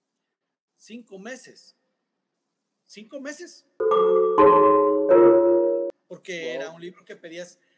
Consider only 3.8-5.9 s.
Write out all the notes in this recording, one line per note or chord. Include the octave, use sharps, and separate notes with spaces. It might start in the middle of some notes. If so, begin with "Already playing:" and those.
Already playing: F#4 A4 C5
D6
D#4 G#4 C#5 C6
F4 A#4 C#5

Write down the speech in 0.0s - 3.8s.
cinco meses. Cinco meses,